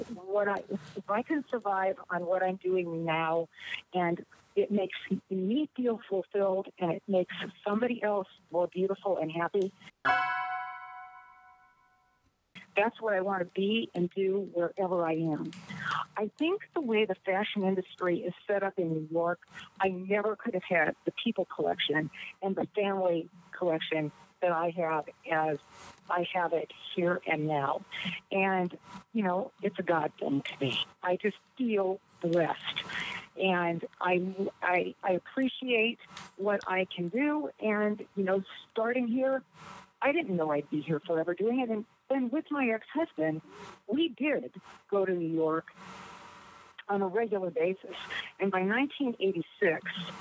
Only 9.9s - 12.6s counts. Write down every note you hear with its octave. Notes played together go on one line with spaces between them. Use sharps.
F#5 B5 C6 E6 F#6 G#6